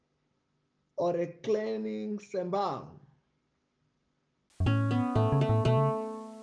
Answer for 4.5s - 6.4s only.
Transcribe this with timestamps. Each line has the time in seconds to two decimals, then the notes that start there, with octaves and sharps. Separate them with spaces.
4.60 F#2
4.66 A2 C#4
4.91 B3
5.15 A2 A3
5.32 C#3
5.41 A3
5.49 A2
5.65 B2 A3
5.77 C#3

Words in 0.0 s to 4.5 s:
or a clanging cymbal.